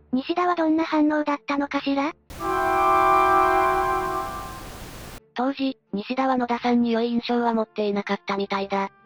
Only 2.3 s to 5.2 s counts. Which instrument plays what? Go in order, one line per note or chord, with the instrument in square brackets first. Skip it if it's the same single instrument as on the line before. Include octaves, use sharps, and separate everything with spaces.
[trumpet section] E4 F#4 G5 C6 D6